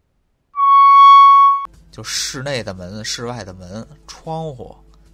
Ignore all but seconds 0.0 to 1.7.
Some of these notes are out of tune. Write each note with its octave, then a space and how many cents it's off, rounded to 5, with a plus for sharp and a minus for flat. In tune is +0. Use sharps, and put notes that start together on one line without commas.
C#6 +5